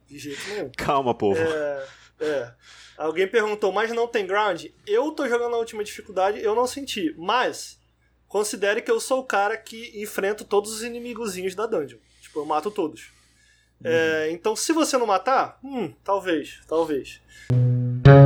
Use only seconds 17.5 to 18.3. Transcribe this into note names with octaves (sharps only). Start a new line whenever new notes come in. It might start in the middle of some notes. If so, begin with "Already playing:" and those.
Already playing: B2
C#3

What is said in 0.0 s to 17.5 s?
De jeito nenhum. Calma, povo. É, é. Alguém perguntou, mas não tem ground? Eu tô jogando na última dificuldade, eu não senti. Mas, considere que eu sou o cara que enfrento todos os inimigozinhos da dungeon. Tipo, eu mato todos. Uhum. É, então, se você não matar, hum, talvez, talvez.